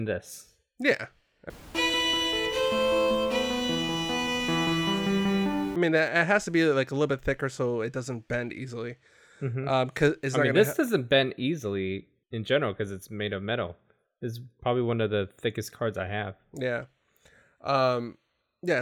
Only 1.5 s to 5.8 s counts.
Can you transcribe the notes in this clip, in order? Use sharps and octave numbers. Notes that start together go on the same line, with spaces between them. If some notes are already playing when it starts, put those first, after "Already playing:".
E4 B4
E4
E4
A4
A4 C5
A3
E4
A3
B3 B4
B3
E3
E3
B3
B3
E3
E3
G3
G3
G3
D4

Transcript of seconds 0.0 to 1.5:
this. Yeah. I